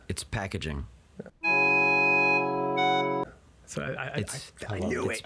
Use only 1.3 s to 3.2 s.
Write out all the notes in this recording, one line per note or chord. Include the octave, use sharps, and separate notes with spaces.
C#3 F#3 E4 G#5
F#5